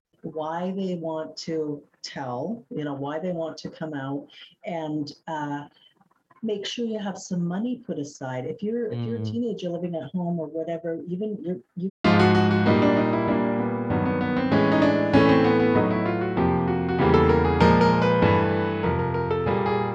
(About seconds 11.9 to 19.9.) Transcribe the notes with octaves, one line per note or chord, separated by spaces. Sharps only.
G#2 F3 G#3 F4
F#4
F#4
F#4
A#2 G3 A#3 D#4
D4
D#4
E4
A#2 G3 A#3 D4
B3
G2 D#3 F#3 B3
B3
B3
C4
A2 E3 G#3 C#4
D#4
D4
A2 E3 A3 C#4
C4
B3
B3
A2 F#3 A3 D#4
E4
F4
F#4
F2 C3 F3 A#3 G4
F#4
F#4
E2 C#3 E3 G3 A#3 G4
A4
A#4
G#4
A#2 F3 G#3 A#4
A#4
B4
G2 E3 A3
F2 C3 F3 A#4
A#4
A#4
A4
A#2 G3 A#3 G#4
G#4